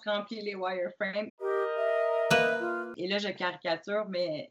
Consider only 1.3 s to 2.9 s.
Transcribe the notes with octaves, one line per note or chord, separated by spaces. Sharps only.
G4 A#4 D#5
E5
A#3 B4
F4